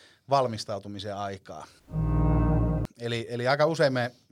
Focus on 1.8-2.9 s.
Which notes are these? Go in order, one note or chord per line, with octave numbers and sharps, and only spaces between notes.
A#1 D#3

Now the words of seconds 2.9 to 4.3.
Eli, eli aika usein me